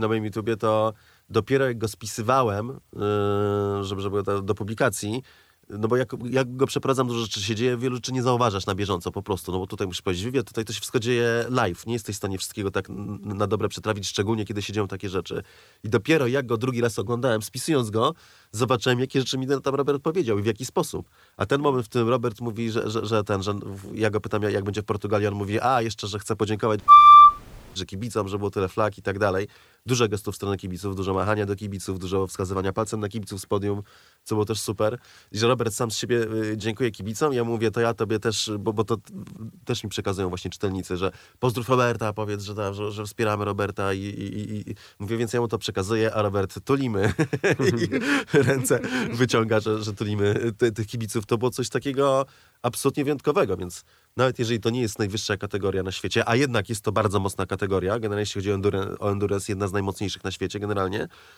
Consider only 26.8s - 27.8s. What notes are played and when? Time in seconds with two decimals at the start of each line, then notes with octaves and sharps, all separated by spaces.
26.88 D6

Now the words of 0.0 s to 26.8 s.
na moim YouTubie, to dopiero jak go spisywałem, żeby, żeby do publikacji, no bo jak, jak go przeprowadzam, dużo rzeczy się dzieje, wielu rzeczy nie zauważasz na bieżąco po prostu, no bo tutaj musisz powiedzieć wywiad, tutaj to się wszystko dzieje live, nie jesteś w stanie wszystkiego tak na dobre przetrawić, szczególnie kiedy się dzieją takie rzeczy. I dopiero jak go drugi raz oglądałem, spisując go, zobaczyłem, jakie rzeczy mi tam Robert powiedział i w jaki sposób. A ten moment, w którym Robert mówi, że, że, że ten, że ja go pytam, jak jak będzie w Portugalii, on mówi, a jeszcze, że chce podziękować,